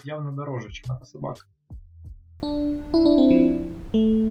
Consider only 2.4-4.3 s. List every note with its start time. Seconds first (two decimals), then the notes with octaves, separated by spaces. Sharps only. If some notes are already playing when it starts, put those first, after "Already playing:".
2.43 D4
2.94 E4
3.05 D4
3.18 C4
3.30 F3
3.94 A3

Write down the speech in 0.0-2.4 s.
явно дороже, чем эта собака.